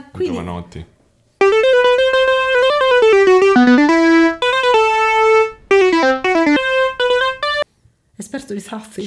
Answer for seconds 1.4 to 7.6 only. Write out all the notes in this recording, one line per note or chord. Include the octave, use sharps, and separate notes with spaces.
G4
A4
C5
B4
B4
C5
C5
C5
B4
C5
D5
C5
B4
A4
G4
F#4
G4
B3
B3
D4
E4
B4
C5
B4
A4
G4
F#4
E4
C4
F#4
E4
D4
C5
B4
B4
C5
D5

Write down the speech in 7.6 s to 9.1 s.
Esperto di Sassi.